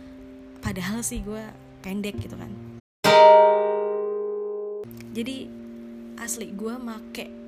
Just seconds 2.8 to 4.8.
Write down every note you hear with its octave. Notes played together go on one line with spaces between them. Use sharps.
G#3 G4 A#4 D#5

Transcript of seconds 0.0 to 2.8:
Padahal sih gue pendek gitu kan.